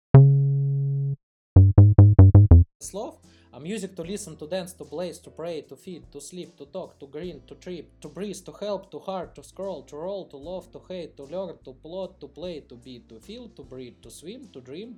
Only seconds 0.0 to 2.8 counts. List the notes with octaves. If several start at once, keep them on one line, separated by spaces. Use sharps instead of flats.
C#3
G2
G#2
G#2
G2
G#2
F2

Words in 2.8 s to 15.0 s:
слов. A music to listen, to dance, to blaze, to pray, to feed, to sleep, to talk, to green, to trip, to breathe, to help, to heart, to scroll, to roll, to love, to hate, to learn, to plot, to play, to be, to feel, to breathe, to swim, to dream,